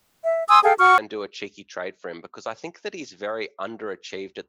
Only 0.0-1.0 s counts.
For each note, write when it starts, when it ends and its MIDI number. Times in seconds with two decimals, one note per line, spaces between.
0.23 0.43 76
0.48 0.59 80
0.48 0.59 84
0.48 0.59 87
0.48 0.59 88
0.63 0.73 68
0.63 0.73 69
0.63 0.73 77
0.63 0.73 79
0.78 0.96 66
0.78 0.96 78
0.78 0.96 85
0.78 0.96 89